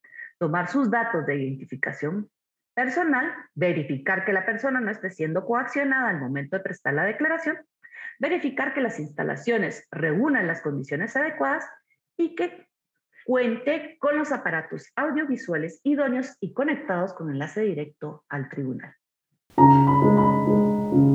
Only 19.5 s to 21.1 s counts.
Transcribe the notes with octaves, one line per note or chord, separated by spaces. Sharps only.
C#3 A#5
B5
G#3
B5
G#3
C#3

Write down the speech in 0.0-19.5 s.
tomar sus datos de identificación personal, verificar que la persona no esté siendo coaccionada al momento de prestar la declaración, verificar que las instalaciones reúnan las condiciones adecuadas y que cuente con los aparatos audiovisuales idóneos y conectados con enlace directo al tribunal.